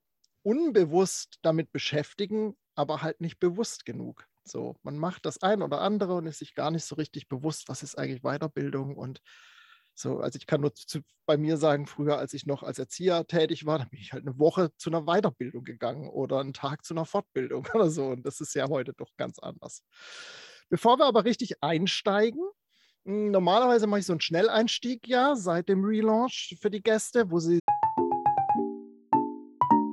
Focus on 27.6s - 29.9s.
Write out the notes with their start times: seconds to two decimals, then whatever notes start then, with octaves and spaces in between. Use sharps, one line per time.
27.68 G#5
27.83 A5
27.97 C4 F4 G#4 A5
28.12 G#5
28.26 G#5
28.38 G5
28.49 G#5
28.55 A#3 D4 G4
29.12 B3 D4 F4 G#4 A5
29.61 B5
29.71 A3 D4 F#4 A#5